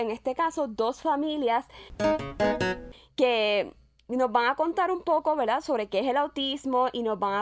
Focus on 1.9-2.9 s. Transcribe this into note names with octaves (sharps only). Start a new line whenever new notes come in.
G#3 D#4
C#3
G#3 B3 D#4
F#3